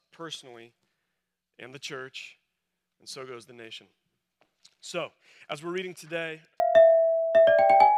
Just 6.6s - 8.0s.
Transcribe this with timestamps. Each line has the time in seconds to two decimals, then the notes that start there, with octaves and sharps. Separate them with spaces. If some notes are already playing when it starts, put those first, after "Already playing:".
Already playing: E5 F5
6.75 E5
7.35 E5
7.47 D5
7.59 G5
7.70 G5
7.80 G#5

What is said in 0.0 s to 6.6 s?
personally and the church, and so goes the nation. So, as we're reading today,